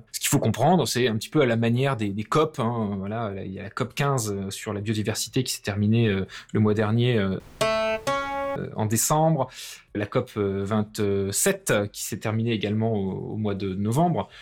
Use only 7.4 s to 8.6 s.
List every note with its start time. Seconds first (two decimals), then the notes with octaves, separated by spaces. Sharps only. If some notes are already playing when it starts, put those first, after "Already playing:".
7.61 A3
8.07 C#4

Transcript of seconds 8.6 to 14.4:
en décembre la COP 27 qui s'est terminée également au, mois de novembre.